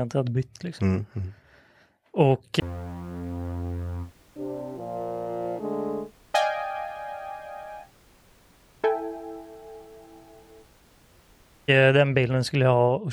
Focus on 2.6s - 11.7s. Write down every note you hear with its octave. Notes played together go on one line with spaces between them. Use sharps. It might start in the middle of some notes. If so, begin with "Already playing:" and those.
F2
C3 D4
A#2 F3
D3 G#3 A3
D5 D#5 F5 G5 G#5
E4 A4 E5 G5 G#5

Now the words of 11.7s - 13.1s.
eh, den bilen skulle jag ha och